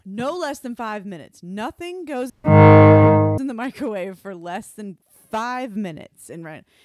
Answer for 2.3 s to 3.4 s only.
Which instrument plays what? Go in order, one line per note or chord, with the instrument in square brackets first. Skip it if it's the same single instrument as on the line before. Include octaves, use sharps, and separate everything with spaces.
[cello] G#2 D#3